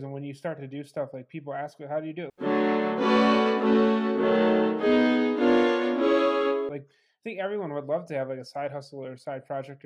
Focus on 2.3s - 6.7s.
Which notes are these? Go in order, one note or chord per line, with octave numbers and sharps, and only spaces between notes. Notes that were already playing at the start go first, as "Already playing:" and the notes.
D3 F#3 A3
A3 C#4 F#4 B4 D5
A3 C#4 F#4
D#3 F#3 A3
B3 D#4 G#4
B3 D4 F4 A#4 C#5
C#4 E4 G#4 C#5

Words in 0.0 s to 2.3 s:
And when you start to do stuff, like people ask, "How do you do it?"